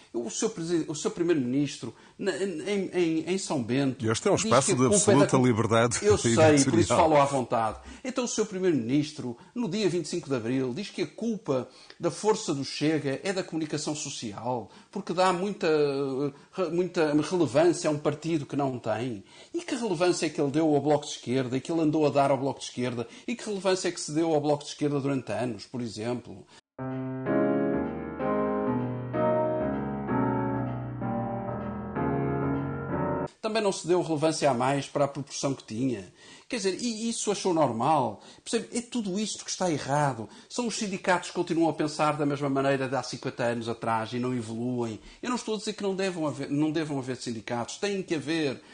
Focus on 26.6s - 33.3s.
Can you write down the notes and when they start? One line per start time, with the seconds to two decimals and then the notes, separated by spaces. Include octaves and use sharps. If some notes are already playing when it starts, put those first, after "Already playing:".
26.79 C3
27.26 E3 G#3 C#4 F4
27.73 D#2
28.20 D#3 G#3 C4
28.67 B2
29.14 F#3 A#3 D#4
29.60 C#2
30.08 B2 F#3 A3 C#4
30.54 B1
31.01 A#2 G3
31.48 E1
31.95 D#2 C#3 F3
32.42 F#1
32.89 F2 D3 F#3